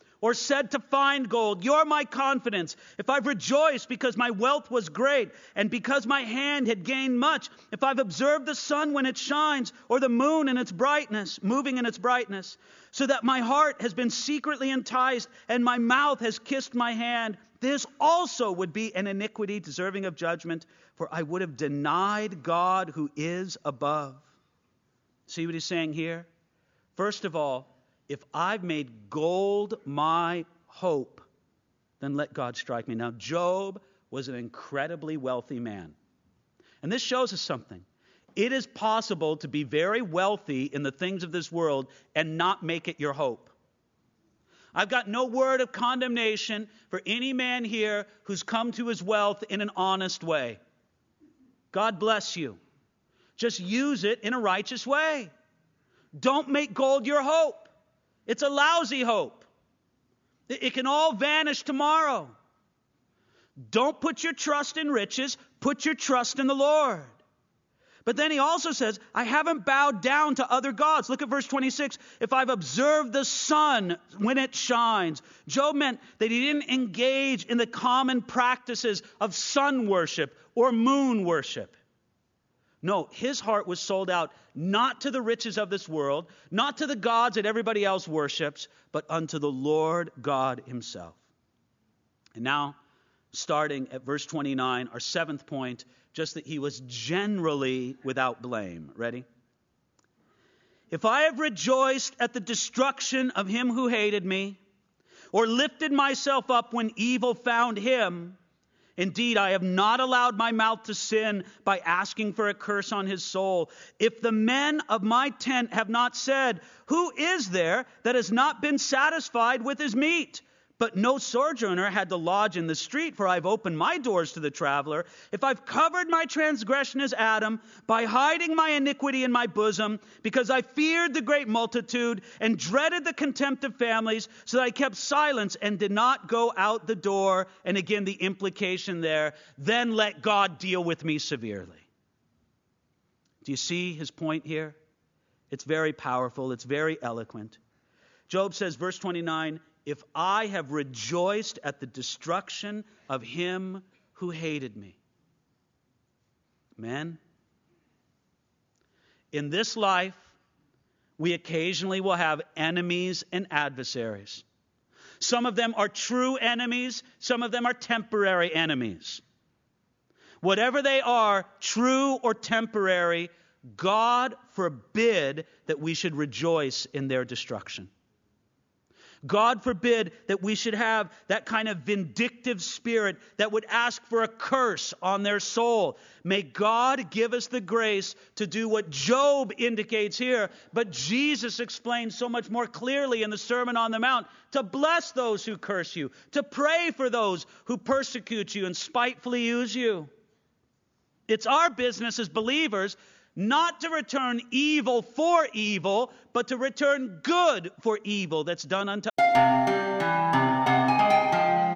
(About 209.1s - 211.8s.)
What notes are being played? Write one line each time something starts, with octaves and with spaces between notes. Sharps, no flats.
F5
C3
G3
E3
C3
C3 F#5
G#5
G#3
G5
F3